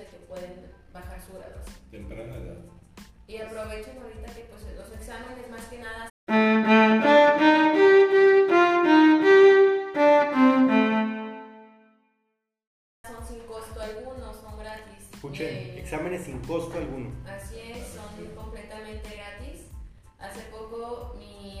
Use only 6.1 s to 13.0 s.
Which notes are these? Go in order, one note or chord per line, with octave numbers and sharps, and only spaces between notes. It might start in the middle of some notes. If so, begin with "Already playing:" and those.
A3
A3
D4
D#4
G4
G4
F4
D#4
G4
D4
C4
A3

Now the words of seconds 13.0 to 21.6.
son sin costo alguno, son gratis. Escuchen, Eh, exámenes sin costo alguno. Así es, son completamente gratis. Hace poco mi